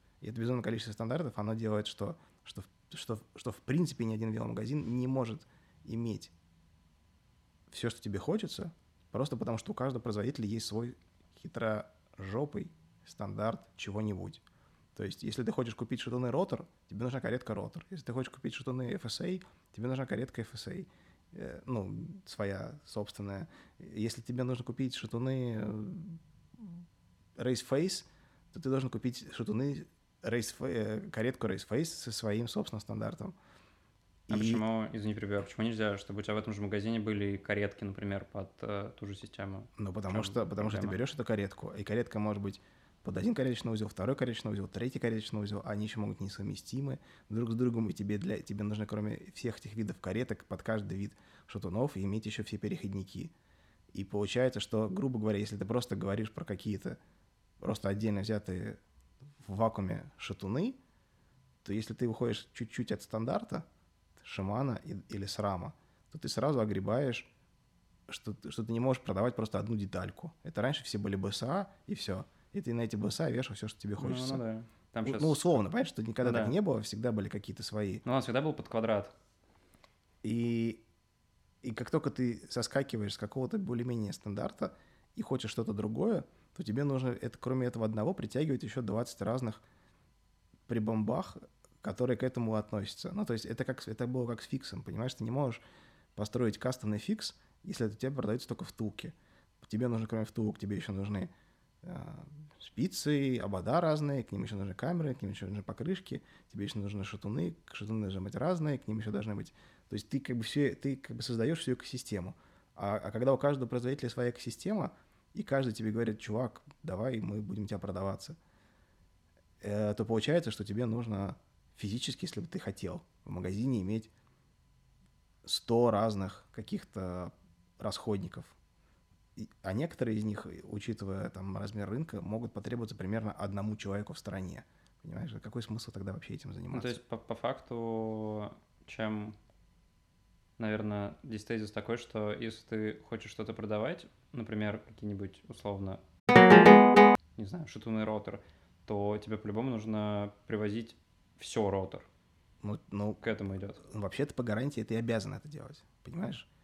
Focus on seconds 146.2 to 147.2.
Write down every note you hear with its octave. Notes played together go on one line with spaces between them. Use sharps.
B3
F#3 A#3
F3 G#3
G#3 B3
G#3 B3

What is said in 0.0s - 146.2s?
И это безумное количество стандартов, оно делает, что, что, что, что в принципе ни один веломагазин не может иметь все, что тебе хочется, Просто потому, что у каждого производителя есть свой хитрожопый стандарт чего-нибудь. То есть, если ты хочешь купить шатуны ротор, тебе нужна каретка ротор. Если ты хочешь купить шатуны FSA, тебе нужна каретка FSA. Э, ну, своя собственная. Если тебе нужно купить шатуны э, Race Face, то ты должен купить шатуны Race, э, каретку Race Face со своим собственным стандартом. А и... почему, извини, перебью, а почему нельзя, чтобы у тебя в этом же магазине были каретки, например, под э, ту же систему? Ну, потому что, потому что ты берешь эту каретку, и каретка может быть под один кареточный узел, второй кареточный узел, третий кареточный узел, они еще могут несовместимы друг с другом, и тебе, для, тебе нужно, кроме всех этих видов кареток, под каждый вид шатунов, иметь еще все переходники. И получается, что, грубо говоря, если ты просто говоришь про какие-то просто отдельно взятые в вакууме шатуны, то если ты выходишь чуть-чуть от стандарта, шамана или срама, то ты сразу огребаешь, что, что ты не можешь продавать просто одну детальку. Это раньше все были БСА, и все. И ты на эти БСА вешал все, что тебе хочется. Ну, ну да. Там ну, сейчас... ну, условно, понимаешь, что никогда Ну, так да. не было, всегда были какие-то свои. Ну, он всегда был под квадрат. И, и как только ты соскакиваешь с какого-то более-менее стандарта и хочешь что-то другое, то тебе нужно, это, кроме этого одного, притягивать еще 20 разных прибомбах, которые к этому относятся. Ну, то есть это, как, это было как с фиксом, понимаешь? Ты не можешь построить кастомный фикс, если это тебе продается только втулки. Тебе нужно, кроме втулок, тебе еще нужны э, спицы, обода разные, к ним еще нужны камеры, к ним еще нужны покрышки, тебе еще нужны шатуны, шатуны должны быть разные, к ним еще должны быть... То есть ты как бы, все, ты как бы создаешь всю экосистему. А, а когда у каждого производителя своя экосистема, и каждый тебе говорит, чувак, давай мы будем тебя продаваться, э, то получается, что тебе нужно физически, если бы ты хотел в магазине иметь 100 разных каких-то расходников. А некоторые из них, учитывая там размер рынка, могут потребоваться примерно одному человеку в стране. Понимаешь, какой смысл тогда вообще этим заниматься? Ну, то есть, по, по факту, чем, наверное, здесь тезис такой, что если ты хочешь что-то продавать, например, какие-нибудь, условно,